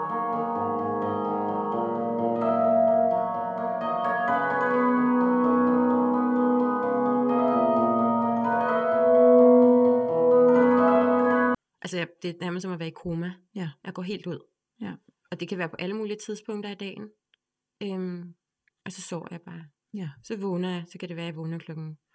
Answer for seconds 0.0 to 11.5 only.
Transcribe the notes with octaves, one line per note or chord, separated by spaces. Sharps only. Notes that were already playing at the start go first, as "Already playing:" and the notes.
Already playing: D#3 F#3 G#4 C#5
A#3
D#3
G#2
G#2
G#2 D#5
D#3
F#3
A#2
A#3
A#2
D#5
A#3 E5
A#3
A#3
F#3
F#3
A#3
F#3 D#5
A#3 C#5
C#3 B4
B3 C#5
B4
B3 C#5
D#3
F#3
F#2
D#3
G#3
B3
G#3
B3
C#3
G#3
A#3 D#5
E5
A#2 D#5
A#2
A#3
A#3
A#4
A#3 B4
C#5
D#5
A#3 E5
B2
B2
A#3
B2
B2
E3
B3
A#4
F#2 B4
C#5
D#5
G#3 E5
E5
D#5
B3
C#5
B3
B4